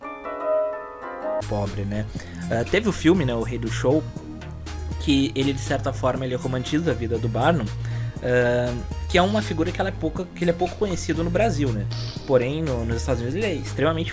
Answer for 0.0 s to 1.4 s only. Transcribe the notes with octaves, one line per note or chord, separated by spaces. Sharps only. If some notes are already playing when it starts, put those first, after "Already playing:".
C#3 D4 D6
F#4 B4 E5
B4 D#5 E5
A4
C4 F4 G4 B5
G#3 D4 D#4 A#5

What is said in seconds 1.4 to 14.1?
pobre, né? Uh, teve o filme, né, O Rei do Show, que ele, de certa forma, ele romantiza a vida do Barnum, uh, que é uma figura que, ela é pouco, que ele é pouco conhecido no Brasil, né? Porém, no, nos Estados Unidos ele é extremamente